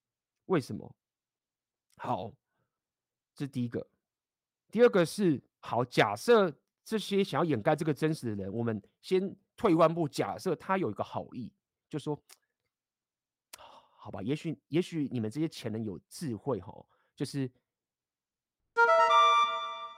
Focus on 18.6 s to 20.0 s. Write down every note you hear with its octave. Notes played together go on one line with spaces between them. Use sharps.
A#4
E5
A#5
D6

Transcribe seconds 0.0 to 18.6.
为什么？好，这是第一个。第二个是，好，假设这些想要掩盖这个真实的人，我们先退一万步，假设他有一个好意，就说。好吧，也许也许你们这些前人有智慧哈，就是